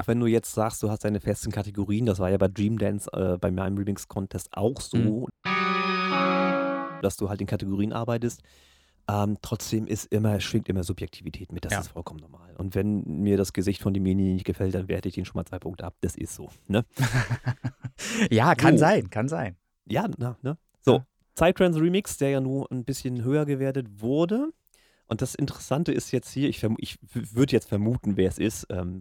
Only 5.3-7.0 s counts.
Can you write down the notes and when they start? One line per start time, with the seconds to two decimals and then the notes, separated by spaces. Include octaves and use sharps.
5.46 F#3 G3 D#6
6.12 E3 C#4